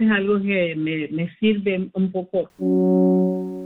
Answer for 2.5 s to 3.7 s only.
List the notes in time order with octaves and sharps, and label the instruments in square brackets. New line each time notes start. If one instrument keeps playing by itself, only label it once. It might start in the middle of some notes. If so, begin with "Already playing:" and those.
[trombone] F#3 [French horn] C#4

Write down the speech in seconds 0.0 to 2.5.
es algo que me, me sirve un poco